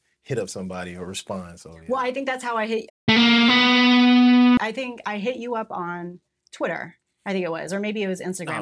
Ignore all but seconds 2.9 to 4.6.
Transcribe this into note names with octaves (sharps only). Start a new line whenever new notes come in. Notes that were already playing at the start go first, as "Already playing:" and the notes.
A3
A#3
B3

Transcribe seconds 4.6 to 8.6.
I think I hit you up on Twitter. I think it was, or maybe it was Instagram.